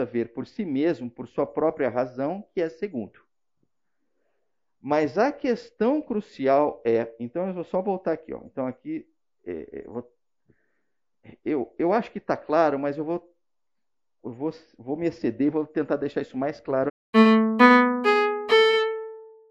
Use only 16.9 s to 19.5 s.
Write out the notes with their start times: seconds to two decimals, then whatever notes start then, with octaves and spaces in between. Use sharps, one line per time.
17.15 A3
17.60 B3
18.05 G#4
18.49 A4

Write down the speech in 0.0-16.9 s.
ver por si mesmo, por sua própria razão, que é segundo. Mas a questão crucial é. Então, eu vou só voltar aqui. Ó. Então, aqui. É, é vou, eu, eu acho que está claro, mas eu vou, eu vou, vou me exceder e vou tentar deixar isso mais claro